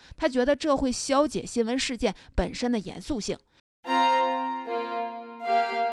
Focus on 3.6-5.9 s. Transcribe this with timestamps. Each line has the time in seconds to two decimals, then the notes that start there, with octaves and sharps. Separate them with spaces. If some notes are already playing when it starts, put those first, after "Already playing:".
3.86 C4 F4 A#5
4.66 A#3 F4
5.44 A#3 G4 F5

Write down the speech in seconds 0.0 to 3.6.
他觉得这会消解新闻事件本身的严肃性。